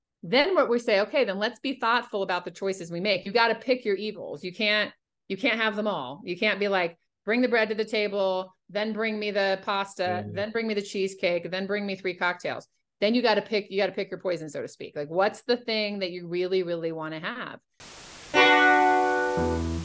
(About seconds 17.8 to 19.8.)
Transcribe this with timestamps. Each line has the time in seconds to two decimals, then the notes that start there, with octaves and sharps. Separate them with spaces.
18.34 D4 F#4 B4
19.37 E2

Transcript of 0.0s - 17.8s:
then what we say okay then let's be thoughtful about the choices we make you got to pick your evils you can't you can't have them all you can't be like bring the bread to the table, then bring me the pasta, Yeah. then bring me the cheesecake, then bring me three cocktails. Then you got to pick, you got to pick your poison, so to speak. Like, what's the thing that you really, really want to have?